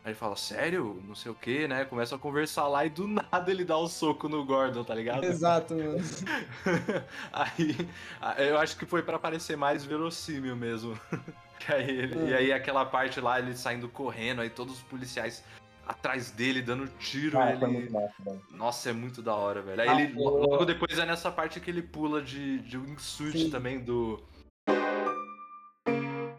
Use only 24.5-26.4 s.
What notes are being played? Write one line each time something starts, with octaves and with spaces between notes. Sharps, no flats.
G#3 D4 F#4 G4 B4 C5
D6
C#3 A#3 D7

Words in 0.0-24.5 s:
Aí ele fala, sério? Não sei o que, né? Começa a conversar lá e do nada ele dá um soco no Gordon, tá ligado? Exato, mano. aí eu acho que foi para parecer mais verossímil mesmo. aí ele, E aí aquela parte lá, ele saindo correndo, aí todos os policiais atrás dele, dando tiro. Ah, ele... massa, Nossa, é muito da hora, velho. Aí ah, ele, logo depois é nessa parte que ele pula de, de wingsuit também do